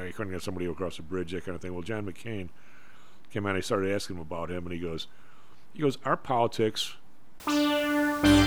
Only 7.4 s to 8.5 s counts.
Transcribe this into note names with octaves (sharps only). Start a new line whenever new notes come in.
D4
A1 G2 D4 C6 D6 G6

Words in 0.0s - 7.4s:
You couldn't get somebody across the bridge, that kind of thing. Well, John McCain came out. I started asking him about him, and he goes, he goes, our politics